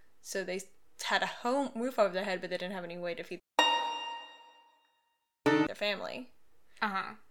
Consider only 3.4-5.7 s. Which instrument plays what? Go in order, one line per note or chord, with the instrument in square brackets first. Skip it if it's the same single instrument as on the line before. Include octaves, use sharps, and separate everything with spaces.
[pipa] A#5
[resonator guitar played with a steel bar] D#3 D4 A4